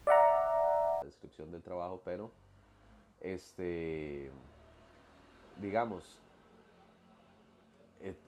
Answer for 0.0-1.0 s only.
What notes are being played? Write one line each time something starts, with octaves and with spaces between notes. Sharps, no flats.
D5 E5 F#5 A#5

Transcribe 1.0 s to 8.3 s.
descripción del trabajo, pero este, digamos, eh,